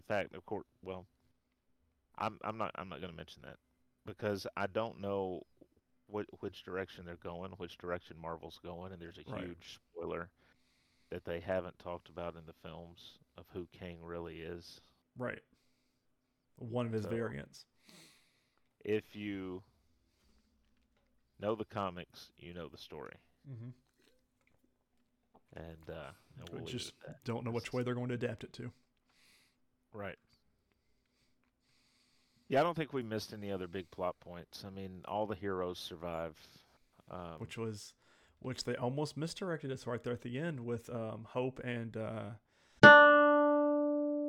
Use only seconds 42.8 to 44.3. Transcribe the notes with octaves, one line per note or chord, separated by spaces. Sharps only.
D4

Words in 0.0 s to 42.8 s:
In fact, of course, well, I'm I'm not I'm not going to mention that because I don't know what which direction they're going, which direction Marvel's going, and there's a Right. huge spoiler that they haven't talked about in the films of who Kang really is. Right. One of his So- variants. If you know the comics, you know the story, Mm-hmm. and, uh, and we'll But leave it just don't know which way they're going to adapt it to. Right. Yeah, I don't think we missed any other big plot points. I mean, all the heroes survive. Um, which was which they almost misdirected us right there at the end with um, Hope and uh,